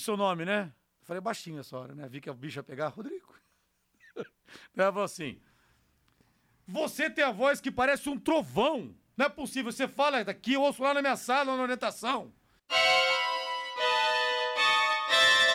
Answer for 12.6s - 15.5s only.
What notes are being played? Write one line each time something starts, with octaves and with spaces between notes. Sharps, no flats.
C5 E5 F#5 F6 C#7
B5
B4 D#5 A5
D#5 A5 C#6
C5 D5 E5 A6 A#6